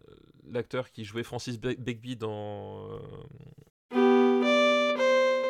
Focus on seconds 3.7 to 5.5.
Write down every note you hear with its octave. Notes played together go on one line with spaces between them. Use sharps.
B3 G4
D5
C5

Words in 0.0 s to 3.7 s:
l'acteur qui jouait Francis Be- Begbie dans,